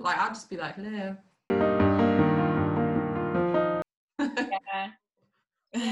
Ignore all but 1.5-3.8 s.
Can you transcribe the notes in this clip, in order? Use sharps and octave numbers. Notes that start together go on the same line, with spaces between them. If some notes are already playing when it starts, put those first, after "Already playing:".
Already playing: G2 G3 A#3
D#4
G2
A#3
D#3
F4
G2
A#3
D#3
F4
F3
D#4